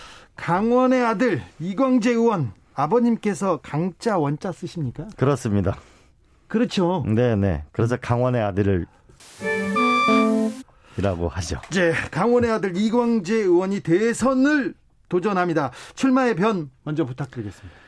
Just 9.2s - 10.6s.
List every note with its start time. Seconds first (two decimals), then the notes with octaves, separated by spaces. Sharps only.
9.42 G3 A4 D5
9.76 B3 C#5 D6
10.08 A3 C4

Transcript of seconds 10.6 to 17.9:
이라고 하죠. 네, 강원의 아들 이광재 의원이 대선을 도전합니다. 출마의 변 먼저 부탁드리겠습니다.